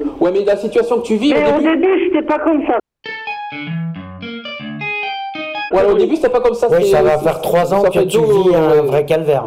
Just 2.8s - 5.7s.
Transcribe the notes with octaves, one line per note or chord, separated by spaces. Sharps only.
A4
G#5
D3
E3
F#2
A#3
D5
D2
G#4
G5
D#4
G#5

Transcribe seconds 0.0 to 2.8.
Ouais, mais la situation que tu vis Mais au au début. début, c'était pas comme ça.